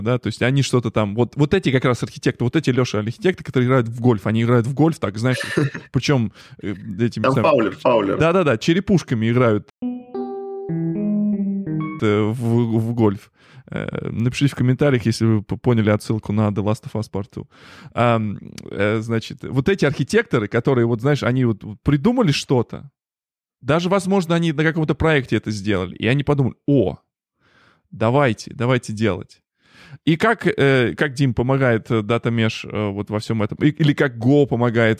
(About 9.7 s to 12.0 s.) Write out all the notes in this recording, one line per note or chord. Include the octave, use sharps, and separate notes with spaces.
B3
G4
E3
G#3
G3
D#3
C#6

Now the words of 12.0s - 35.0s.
э, в, в гольф. Э, напишите в комментариях, если вы поняли отсылку на The Last of Us Part 2. А, значит, вот эти архитекторы, которые, вот знаешь, они вот придумали что-то, даже, возможно, они на каком-то проекте это сделали, и они подумали, о, давайте, давайте делать. И как, э, как Дим помогает Data Mesh э, вот во всем этом? Или как Go помогает